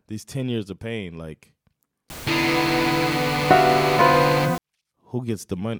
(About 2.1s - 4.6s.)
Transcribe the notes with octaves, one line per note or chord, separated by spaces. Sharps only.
D3 B3 D#4 E4
F#4 G4 E5 F5
F4 B4 C5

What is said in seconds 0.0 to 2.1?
These ten years of pain, like.